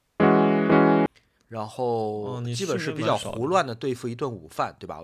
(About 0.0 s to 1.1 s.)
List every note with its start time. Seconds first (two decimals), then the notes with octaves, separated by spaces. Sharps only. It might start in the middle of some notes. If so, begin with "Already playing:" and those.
0.20 E3 G#3 C#4 F#4
0.69 E3 G#3 C#4 F#4